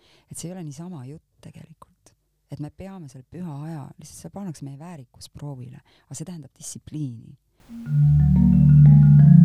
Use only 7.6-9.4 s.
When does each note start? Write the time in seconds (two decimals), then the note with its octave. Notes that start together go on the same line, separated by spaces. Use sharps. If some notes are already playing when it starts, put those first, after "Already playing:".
7.69 A#3
7.86 D3
8.02 D2
8.20 F#3
8.36 A#3
8.53 D3
8.69 D3
8.86 G#3
9.03 D3
9.19 F3